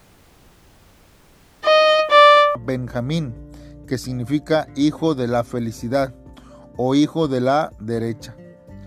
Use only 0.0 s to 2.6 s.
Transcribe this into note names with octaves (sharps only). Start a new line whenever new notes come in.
D#5
D5